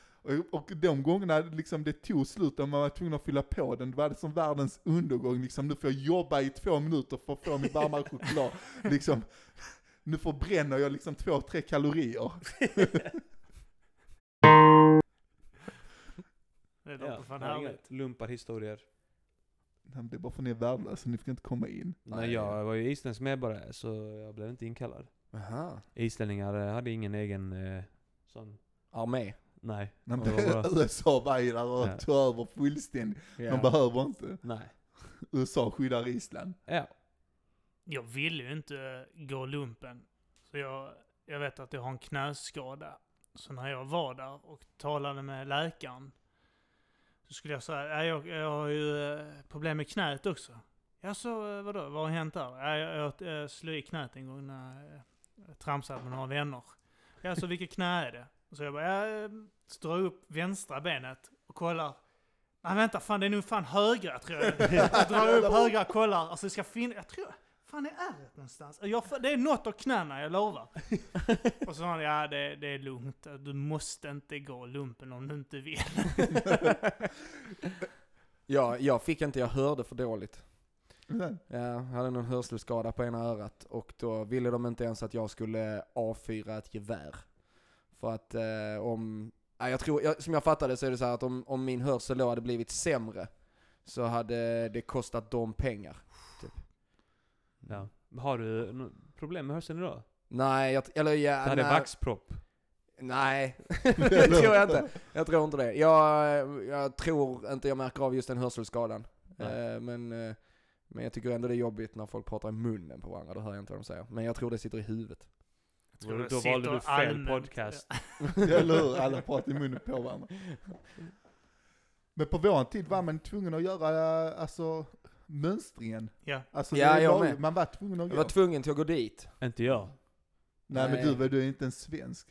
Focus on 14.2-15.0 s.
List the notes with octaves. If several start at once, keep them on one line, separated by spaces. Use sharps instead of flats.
D#3 A#5 C6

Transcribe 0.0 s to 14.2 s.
Och, och de gångerna liksom det tog slut och man var tvungen att fylla på den, det var det som världens undergång liksom. Nu får jag jobba i två minuter för att få min varma choklad. Liksom, nu förbränner jag liksom två, tre kalorier.